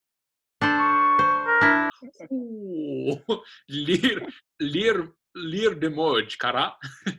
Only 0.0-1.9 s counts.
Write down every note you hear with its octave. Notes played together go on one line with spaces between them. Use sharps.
D4 A4 C5
C#6
C5
A#4
D4 E4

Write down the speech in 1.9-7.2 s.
Ooh, Lir, lir, lir de moj, kara.